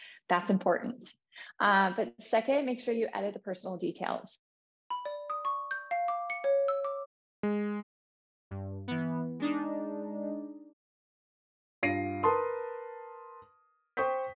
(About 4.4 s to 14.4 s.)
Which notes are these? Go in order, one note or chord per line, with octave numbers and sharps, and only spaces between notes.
B5
D5
D#6
C#6
G6
F5
D6
C#7
C#5
E6
D6
G#3
G2
E3 B3
G#3 D4 D#4
G2 F4 A#6 C7 D7 D#7
A#4 B4 A5 C6 D#6
C5 G5 C#6 D#6 G6 B6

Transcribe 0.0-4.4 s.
That's important. Uh, but second, make sure you edit the personal details.